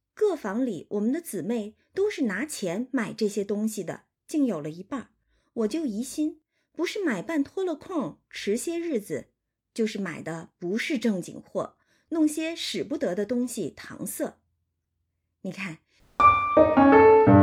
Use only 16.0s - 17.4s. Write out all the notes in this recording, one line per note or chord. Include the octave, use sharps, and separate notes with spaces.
D6
D#4
C#4
A4
G2